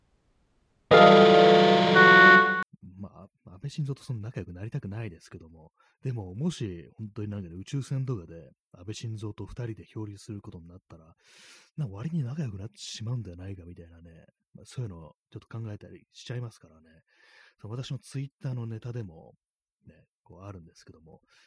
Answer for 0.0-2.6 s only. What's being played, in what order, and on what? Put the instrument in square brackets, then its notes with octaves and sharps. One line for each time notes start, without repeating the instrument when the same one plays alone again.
[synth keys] E3 G3 A4 [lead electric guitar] F#3 F4 [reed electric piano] D#5 F5
[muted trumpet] F#4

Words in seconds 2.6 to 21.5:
まあ、安倍晋三とその仲良くなりたくないですけども、でも、もし、本当になんかね、宇宙船とかで、安倍晋三と二人で漂流することになったら、な割に仲良くなってしまうんじゃないかみたいなね、まあ、そういうのをちょっと考えたりしちゃいますからね。そ私のツイッターのネタでも、ね、こうあるんですけども、